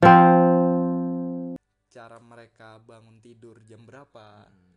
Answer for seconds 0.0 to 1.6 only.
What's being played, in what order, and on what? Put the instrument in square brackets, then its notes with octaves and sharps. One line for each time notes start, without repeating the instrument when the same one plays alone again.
[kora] F3 C4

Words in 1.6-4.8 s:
cara mereka bangun tidur jam berapa Hmm.